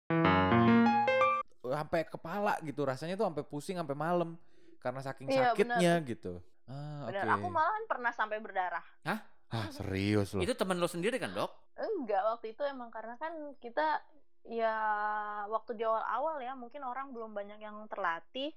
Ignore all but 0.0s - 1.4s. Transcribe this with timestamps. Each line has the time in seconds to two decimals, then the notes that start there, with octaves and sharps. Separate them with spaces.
0.10 E3
0.24 F#2
0.51 A#2
0.68 A#3
0.86 G#5
1.08 C5
1.21 D6